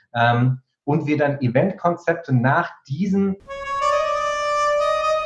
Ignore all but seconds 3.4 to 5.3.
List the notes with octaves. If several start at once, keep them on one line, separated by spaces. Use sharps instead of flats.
C#5
C#5
D5
D#5
D5
D#5
D#5